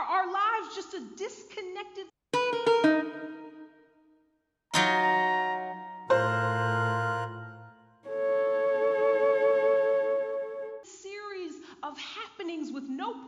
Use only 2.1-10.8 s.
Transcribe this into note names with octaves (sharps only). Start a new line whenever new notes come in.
B4
A#4
A#4
D#4
F#3 D#4 F4 A#5
A2 F4 A#4 C5 F#6
A4 C#5